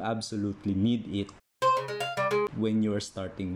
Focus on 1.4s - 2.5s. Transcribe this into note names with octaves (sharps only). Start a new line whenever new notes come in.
C5
C#3
G#3
F5
G3
G#3